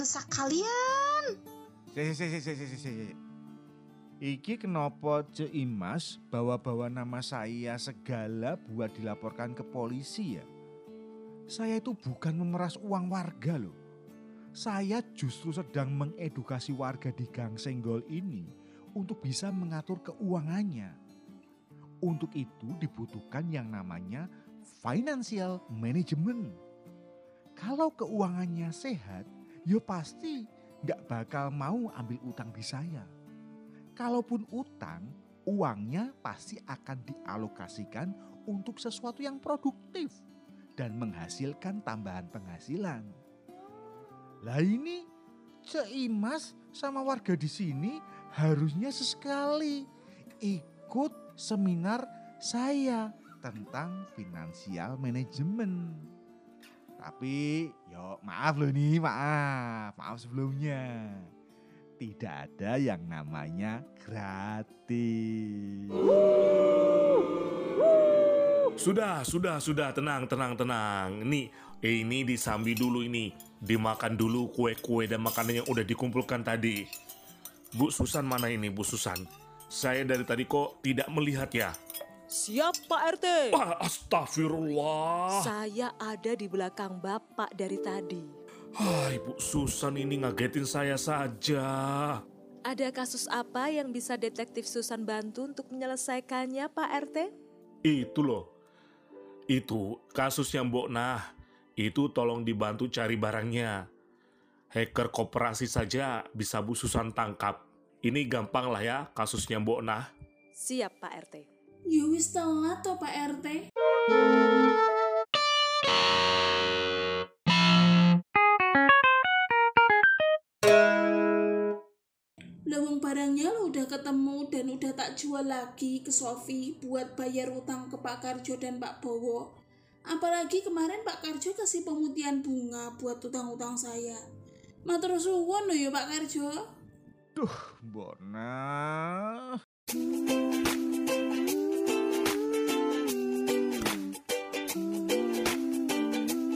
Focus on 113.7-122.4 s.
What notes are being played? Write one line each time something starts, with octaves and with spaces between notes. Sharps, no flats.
A#4 C5 D#5
A3 C4 A4
E5
D5
A#4 C#5
F3 B5
G#4
F#4
C#4
C#5
C5
F#5
A#4
A#4
G#4
G6
D#5
G#3 E4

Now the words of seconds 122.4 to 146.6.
Lawang barangnya lo udah ketemu dan udah tak jual lagi ke Sofi buat bayar utang ke Pak Karjo dan Pak Bowo. Apalagi kemarin Pak Karjo kasih pemutihan bunga buat utang-utang saya. Matur suwun lho ya Pak Karjo. Duh, Bona.